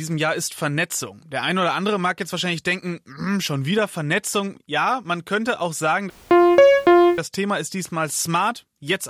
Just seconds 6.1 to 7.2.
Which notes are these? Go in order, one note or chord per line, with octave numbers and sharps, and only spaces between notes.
F4
C#5
F4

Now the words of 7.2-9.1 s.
das Thema ist diesmal smart, jetzt